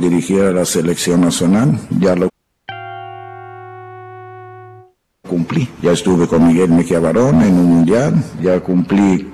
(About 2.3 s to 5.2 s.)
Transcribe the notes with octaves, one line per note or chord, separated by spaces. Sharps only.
A2 F#4 F5 G5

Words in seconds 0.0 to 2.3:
dirigir a la selección nacional ya lo